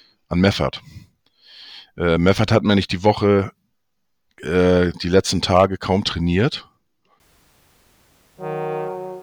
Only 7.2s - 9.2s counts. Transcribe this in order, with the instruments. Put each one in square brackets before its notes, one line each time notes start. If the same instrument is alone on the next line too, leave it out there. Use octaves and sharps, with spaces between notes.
[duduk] D#3 [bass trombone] F#3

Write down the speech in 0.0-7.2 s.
an Meffert. Äh, Meffert hat mir nicht die Woche, äh, die letzten Tage kaum trainiert